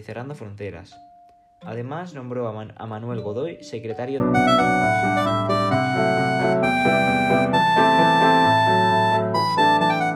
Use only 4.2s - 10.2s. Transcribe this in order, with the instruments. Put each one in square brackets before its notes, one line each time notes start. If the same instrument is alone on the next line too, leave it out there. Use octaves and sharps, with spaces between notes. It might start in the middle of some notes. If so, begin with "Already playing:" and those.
Already playing: [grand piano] C2 B2 F#3 B3 D4
[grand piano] C2 [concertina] F#5
[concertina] E5
[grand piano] B2 F#3 B3 D4 [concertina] F#5
[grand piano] A2
G3 D4 G4
[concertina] D5
[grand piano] A2 [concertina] E5
[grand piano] G3 D4 G4 [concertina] D5
[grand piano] C3 [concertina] F#5
[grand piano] F#3 A3 E4
C3
F#3 A3 E4
[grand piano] E2 [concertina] G5
[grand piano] C3 G3 B3 E4
E2
C3 G3 B3 E4
[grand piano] E3 [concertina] A5
[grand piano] A3 C4 E4 G4
E3
A3 C4 E4 G4
A2
F#3 A3
A2
F#3 A3
[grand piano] E3 [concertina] B5
[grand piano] A3 D4 G4 B4 [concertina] A5
[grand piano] E3 [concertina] A5
[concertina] G5
F#5